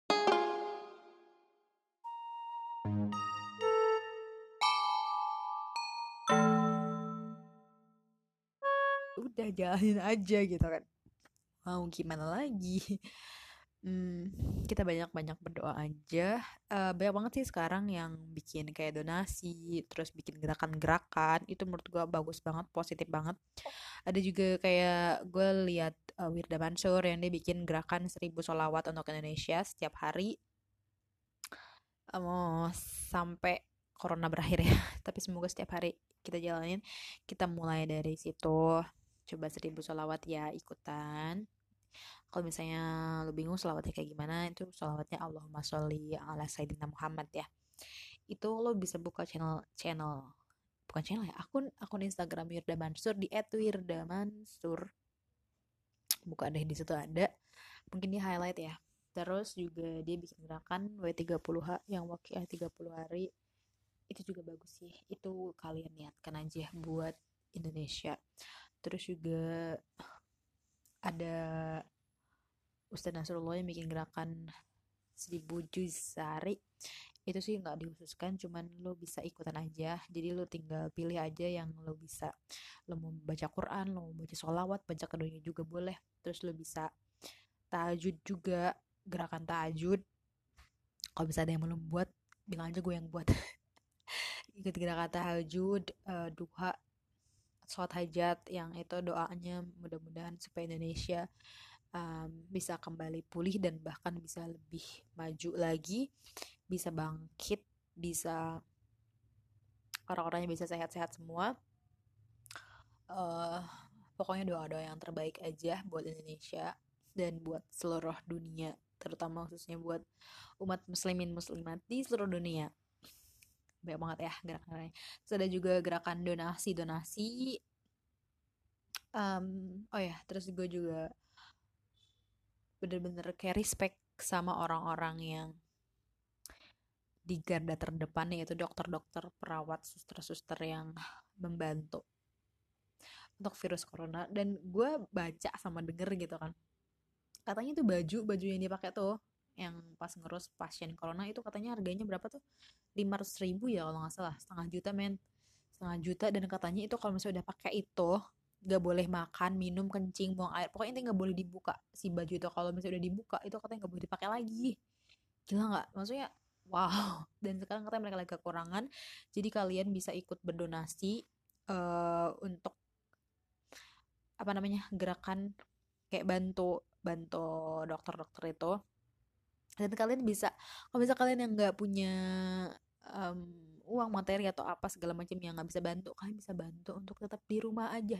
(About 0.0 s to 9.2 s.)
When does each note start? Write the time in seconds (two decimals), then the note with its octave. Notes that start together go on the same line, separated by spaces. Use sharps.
0.10 G#4
0.27 F4 G4
2.04 A#5
2.85 G#2
3.12 A#5 D#6
3.61 A4 B4 A#5
4.61 G#5 A5 B5 D6
5.76 A#5
6.28 E3 A3 E6
8.64 C#5